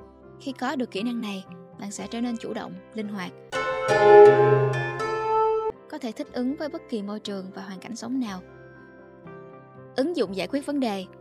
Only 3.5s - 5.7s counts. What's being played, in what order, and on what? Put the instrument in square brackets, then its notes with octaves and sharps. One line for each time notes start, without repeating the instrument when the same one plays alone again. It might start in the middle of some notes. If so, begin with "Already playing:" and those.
[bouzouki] A4 C5 F#5
G#3 F4 G#4 A4
C3
F4
A4